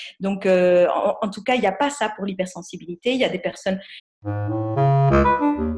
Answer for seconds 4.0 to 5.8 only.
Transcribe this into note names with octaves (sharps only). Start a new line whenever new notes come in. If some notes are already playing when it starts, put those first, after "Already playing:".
G#2
A2
C#3
C#2
B4
D4
D#2